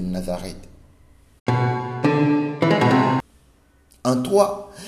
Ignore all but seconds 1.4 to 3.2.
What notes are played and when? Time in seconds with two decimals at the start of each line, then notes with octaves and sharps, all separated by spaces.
1.48 B2
2.04 D3
2.62 E3
2.71 G#3
2.81 B2
2.91 C3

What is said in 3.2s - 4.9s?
En toi,